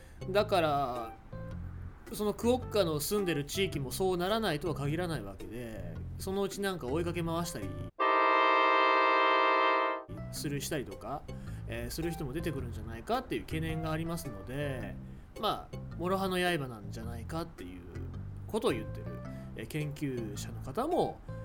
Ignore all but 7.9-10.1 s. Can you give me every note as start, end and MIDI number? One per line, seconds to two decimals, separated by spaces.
8.00 10.01 63
8.00 10.01 64
8.00 10.01 67
8.00 10.01 69
8.00 10.01 70
8.00 10.01 72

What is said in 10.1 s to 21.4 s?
するしたりとかえー、する人も出てくるんじゃないかっていう懸念がありますのでまあ諸刃の刃なんじゃないかっていうことを言ってる、え、研究者の方も